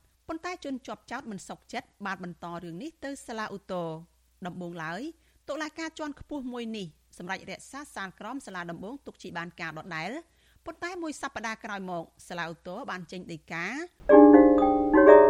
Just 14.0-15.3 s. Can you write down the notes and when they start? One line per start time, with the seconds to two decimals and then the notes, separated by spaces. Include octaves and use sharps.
14.09 D4 D#4 G4 G#4 D5
14.33 D#4 G4 C5 F5
14.58 G5 D#6
14.94 D#4 F#4 G4 C#5
15.06 G4 G#4 D5 E5 A#5 D#6